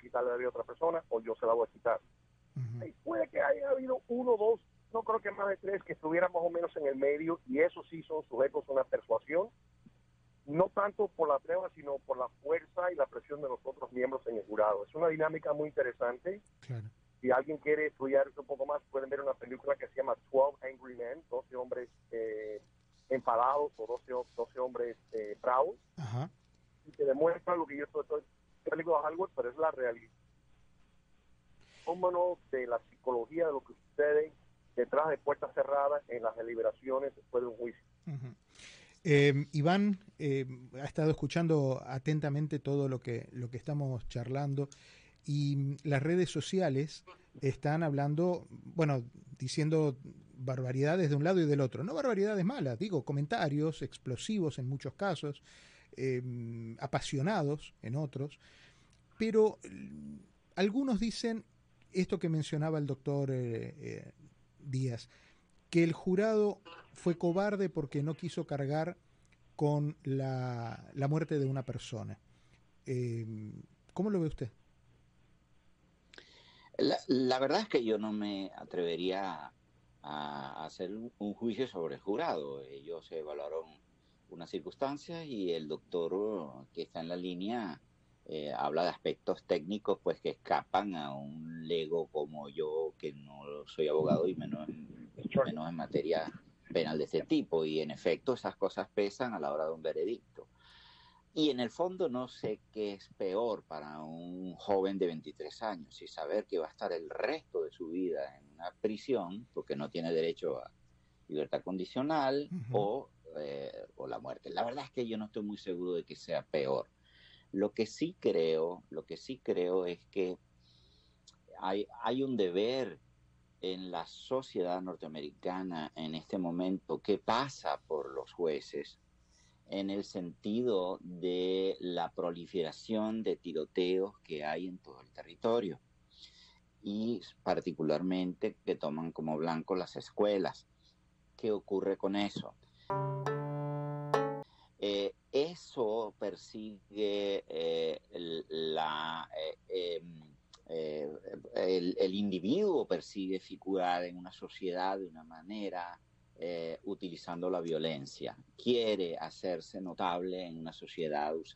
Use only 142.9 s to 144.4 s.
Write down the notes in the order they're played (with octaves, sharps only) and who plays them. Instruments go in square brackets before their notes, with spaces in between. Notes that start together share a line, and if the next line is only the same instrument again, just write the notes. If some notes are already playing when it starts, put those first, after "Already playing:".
Already playing: [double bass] C#3 [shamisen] G3
[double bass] D3 [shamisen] A3
[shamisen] A3 C#4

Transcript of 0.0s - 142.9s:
quitarle la vida a otra persona o yo se la voy a quitar. puede que haya habido uno dos, no creo que más de tres, que estuvieran más o menos en el medio y eso sí son sujetos a una persuasión no tanto por la prueba, sino por la fuerza y la presión de los otros miembros en el jurado. Es una dinámica muy interesante. Si alguien quiere estudiar un poco más, pueden ver una película que se llama 12 Angry Men, 12 hombres eh, enfadados o 12, 12 hombres eh, bravos, y que demuestra lo que yo estoy, estoy película Hollywood, pero es la realidad. Cómono de la psicología de lo que sucede detrás de puertas cerradas en las deliberaciones después de un juicio. Eh, Iván eh, ha estado escuchando atentamente todo lo que, lo que estamos charlando y las redes sociales están hablando, bueno, diciendo barbaridades de un lado y del otro. No barbaridades malas, digo, comentarios explosivos en muchos casos, eh, apasionados en otros, pero algunos dicen esto que mencionaba el doctor Díaz, que el jurado fue cobarde porque no quiso cargar con la, la muerte de una persona. Eh, ¿Cómo lo ve usted? La, verdad es que yo no me atrevería a, hacer un juicio sobre el jurado. Ellos evaluaron una circunstancia y el doctor que está en la línea eh, habla de aspectos técnicos pues que escapan a un lego como yo que no soy abogado y menos menos en materia penal de ese tipo. Y en efecto, esas cosas pesan a la hora de un veredicto. Y en el fondo no sé qué es peor para un joven de 23 años, y saber que va a estar el resto de su vida en una prisión porque no tiene derecho a libertad condicional o, eh, o la muerte. La verdad es que yo no estoy muy seguro de que sea peor. Lo que sí creo, lo que sí creo es que hay, hay un deber en la sociedad norteamericana en este momento que pasa por los jueces en el sentido de la proliferación de tiroteos que hay en todo el territorio y particularmente que toman como blanco las escuelas. ¿Qué ocurre con eso?